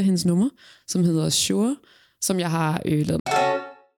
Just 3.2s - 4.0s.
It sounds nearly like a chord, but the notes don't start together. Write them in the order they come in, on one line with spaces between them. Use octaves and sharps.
F#4 A4 C#4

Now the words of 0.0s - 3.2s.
af hendes numre, som hedder Sure, som jeg har øh, lavet